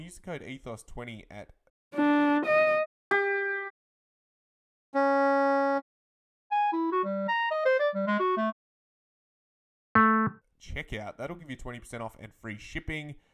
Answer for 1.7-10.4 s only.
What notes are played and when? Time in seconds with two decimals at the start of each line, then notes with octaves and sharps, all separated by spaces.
1.95 D4
2.46 D#5
3.11 G4
4.94 C#4
6.51 G#5
6.73 E4
6.92 F#4
7.04 G3
7.28 A#5
7.51 D#5
7.65 C5
7.79 D5
7.94 G3
8.07 G#3
8.20 F#4
8.37 A3
9.95 A3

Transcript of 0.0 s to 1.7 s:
Use the code ETHOS20 at